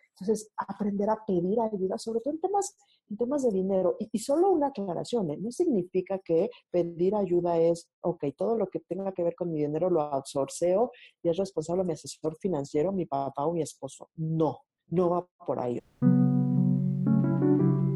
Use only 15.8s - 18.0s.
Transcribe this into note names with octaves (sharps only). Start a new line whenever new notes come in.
C#3 F#3 B3
C#3 F#3
C#3 F#3 A3 C#4
C#4 E4
D4 F#4
C#3 F#3 E4 G4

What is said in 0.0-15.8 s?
Entonces, aprender a pedir ayuda, sobre todo en temas, en temas de dinero. Y, solo una aclaración, ¿eh? no significa que pedir ayuda es, ok, todo lo que tenga que ver con mi dinero lo absorceo y es responsable mi asesor financiero, mi papá o mi esposo. No, no va por ahí.